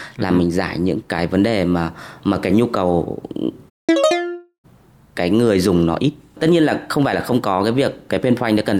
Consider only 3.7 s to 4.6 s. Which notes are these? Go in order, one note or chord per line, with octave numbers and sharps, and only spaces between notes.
E4
C#5
D#5
F4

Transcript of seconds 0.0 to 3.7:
là ừ. mình giải những cái vấn đề mà mà cái nhu cầu